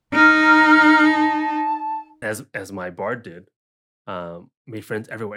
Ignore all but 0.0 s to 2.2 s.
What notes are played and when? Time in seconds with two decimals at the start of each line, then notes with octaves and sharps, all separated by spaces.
0.13 D#4 A#5 F6
1.02 A5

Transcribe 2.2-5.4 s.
as as my bard did, um, made friends everywhere,